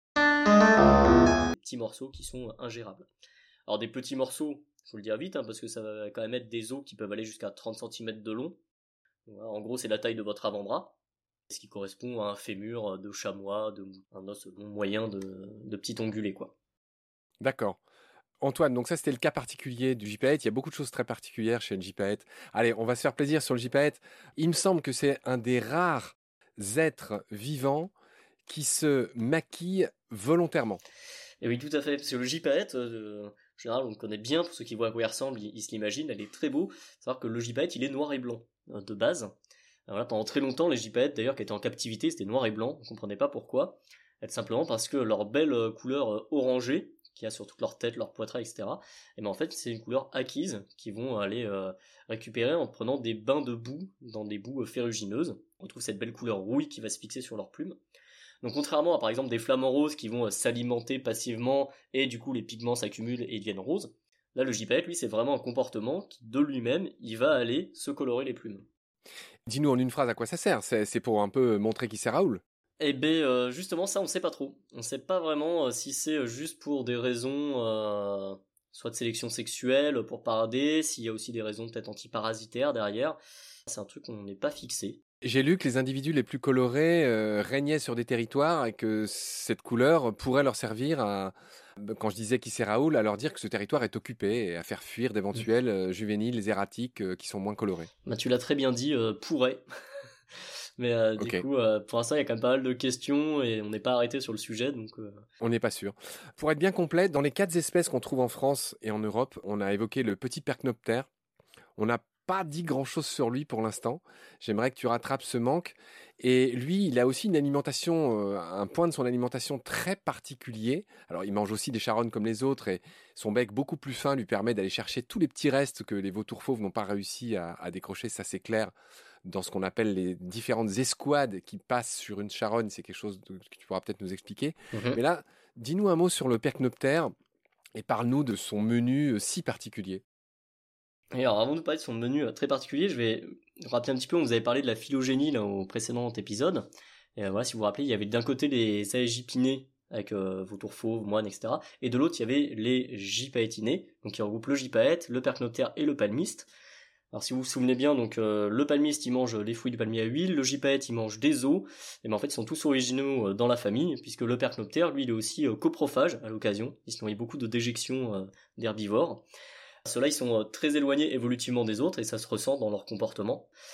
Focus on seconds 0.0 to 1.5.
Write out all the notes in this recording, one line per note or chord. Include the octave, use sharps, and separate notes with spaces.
D4
G#3
A3
C#2
E2
G#5